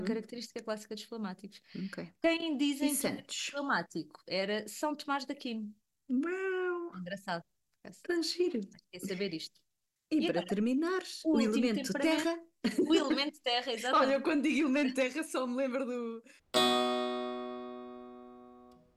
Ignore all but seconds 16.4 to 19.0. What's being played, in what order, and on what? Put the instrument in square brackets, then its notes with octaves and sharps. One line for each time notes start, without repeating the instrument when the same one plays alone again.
[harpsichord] B2 D#4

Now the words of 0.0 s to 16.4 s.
característica clássica dos flamáticos. Ok. Quem dizem que é flamático era São Tomás da Aquino. Uau! Engraçado. Tão giro! Quer saber isto? E E para agora, terminar, o o elemento terra. o elemento terra, Olha, eu quando digo elemento terra só me lembro do,